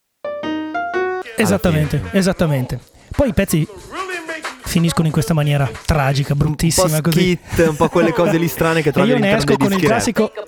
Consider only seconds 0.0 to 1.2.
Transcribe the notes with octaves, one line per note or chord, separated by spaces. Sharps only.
D5
D#4
F5
F#4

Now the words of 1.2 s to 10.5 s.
Esattamente, esattamente. Poi i pezzi finiscono in questa maniera tragica, Un po' bruttissima così. skit, un po' quelle cose lì strane che trovi io ne esco con il classico